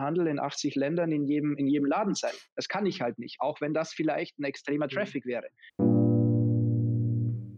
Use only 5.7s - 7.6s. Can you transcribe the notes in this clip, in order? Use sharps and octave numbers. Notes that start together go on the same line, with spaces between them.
G2 A#2